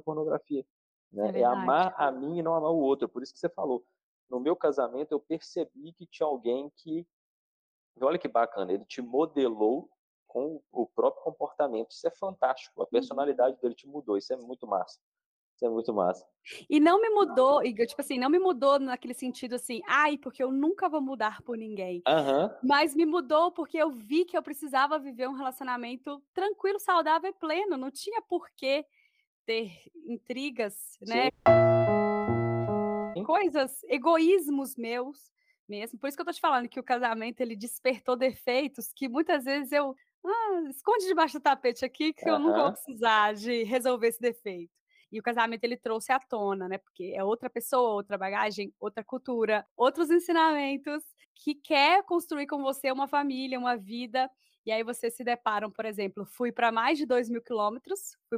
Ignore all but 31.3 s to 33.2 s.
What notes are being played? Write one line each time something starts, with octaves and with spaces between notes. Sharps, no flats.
A#2 E5
G#3
A#2
G#3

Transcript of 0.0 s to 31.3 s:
pornografia. Né? É, é, amar a mim e não amar o outro. Por isso que você falou. no meu casamento eu percebi que tinha alguém que, olha que bacana, ele te modelou com o próprio comportamento. Isso é fantástico. A uhum. personalidade dele te mudou. Isso é muito massa. Isso é muito massa. E não me mudou, Igor, tipo assim, não me mudou naquele sentido assim, ai, porque eu nunca vou mudar por ninguém. Uhum. Mas me mudou porque eu vi que eu precisava viver um relacionamento tranquilo, saudável e pleno. Não tinha por que ter intrigas, né?